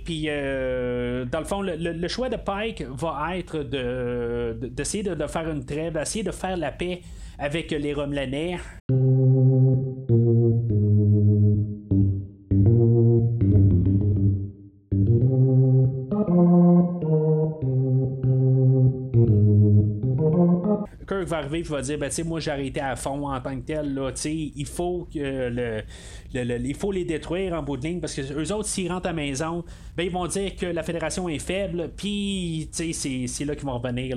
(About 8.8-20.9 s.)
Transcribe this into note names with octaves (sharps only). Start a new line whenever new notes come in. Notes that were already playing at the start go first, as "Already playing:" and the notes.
C3
A#2
G#2
G2
G2
A#2
G2
G#2
G2
F2
G2
G#2
G2
G2
A#2
C3
G#3
F3
D#3
C3
C3
A#2
G#2
C3
D#3
F3
G#3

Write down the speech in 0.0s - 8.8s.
puis euh, dans le fond, le, choix de Pike va être d'essayer de, de, faire une trêve, d'essayer de faire la paix avec les Romlanais.